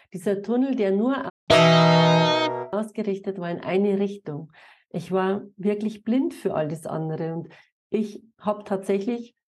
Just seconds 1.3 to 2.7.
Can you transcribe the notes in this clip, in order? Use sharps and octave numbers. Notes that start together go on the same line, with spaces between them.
B2 E3 A#3 D#4 E5